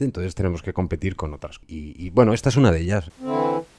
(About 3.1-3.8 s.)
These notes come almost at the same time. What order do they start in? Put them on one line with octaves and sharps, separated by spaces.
C4 D3 E4 E3